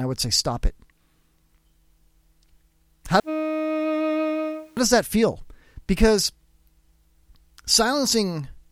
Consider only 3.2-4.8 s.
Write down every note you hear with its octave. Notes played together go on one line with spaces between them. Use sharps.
D#4